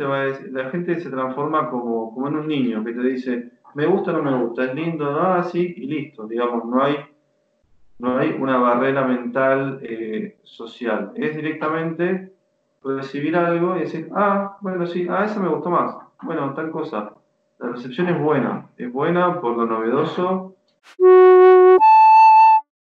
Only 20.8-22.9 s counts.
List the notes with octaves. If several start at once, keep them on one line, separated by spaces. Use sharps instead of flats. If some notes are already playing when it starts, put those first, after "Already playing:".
F#4
A5